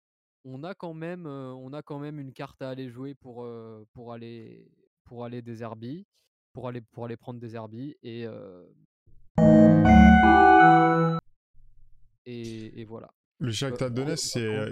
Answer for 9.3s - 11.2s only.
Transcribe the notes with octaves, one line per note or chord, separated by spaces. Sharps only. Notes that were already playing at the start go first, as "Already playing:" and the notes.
G#2 E3 A3 D#5
D2 F#3 A3 F#5 C7
E4 G4 G#5
E3 E6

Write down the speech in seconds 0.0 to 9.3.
on a quand même, euh, on a quand même une carte à aller jouer pour, euh, pour aller pour aller des pour aller pour aller prendre des Herbis et,